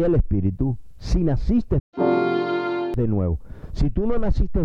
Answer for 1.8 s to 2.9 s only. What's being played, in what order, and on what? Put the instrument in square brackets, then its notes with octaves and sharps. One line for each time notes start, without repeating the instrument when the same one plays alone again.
[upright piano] C3 F3 A3 D4 F#4 [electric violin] F4